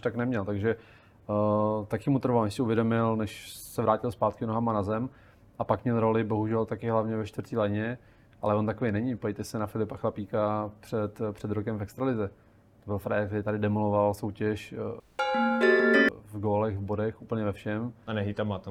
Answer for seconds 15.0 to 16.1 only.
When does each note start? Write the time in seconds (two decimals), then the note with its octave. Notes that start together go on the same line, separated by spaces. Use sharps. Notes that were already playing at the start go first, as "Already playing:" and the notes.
15.19 C5 G#5 F6
15.34 A#3
15.61 F#4 G4 A4 D#5 F6 A6
15.79 A#3
15.94 A3 C#4 C#5 A6 B6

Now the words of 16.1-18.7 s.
v gólech, v bodech, úplně ve všem. A ne tam.